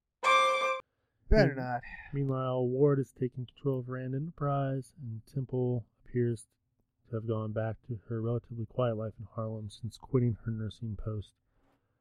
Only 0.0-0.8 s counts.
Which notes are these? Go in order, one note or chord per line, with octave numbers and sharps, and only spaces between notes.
C5 D6